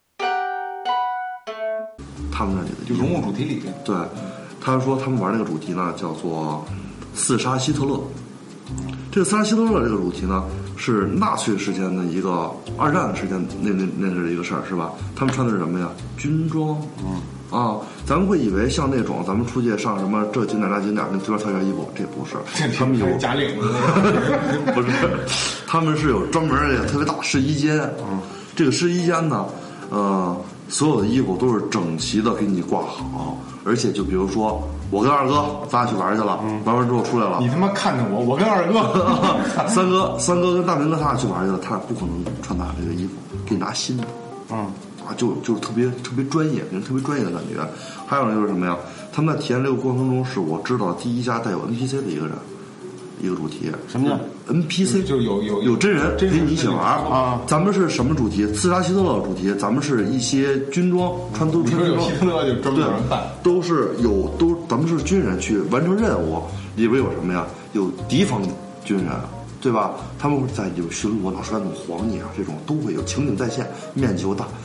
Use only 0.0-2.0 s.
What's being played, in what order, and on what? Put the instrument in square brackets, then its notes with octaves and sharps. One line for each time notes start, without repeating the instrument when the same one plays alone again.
[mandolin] G4 A#4 F#5 G5
F#5 B5
A3